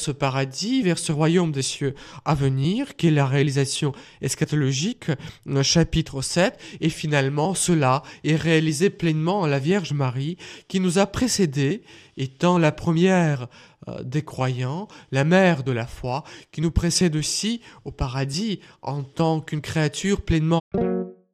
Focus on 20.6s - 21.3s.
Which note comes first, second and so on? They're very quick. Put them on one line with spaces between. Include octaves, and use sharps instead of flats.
G3 A#3 F#3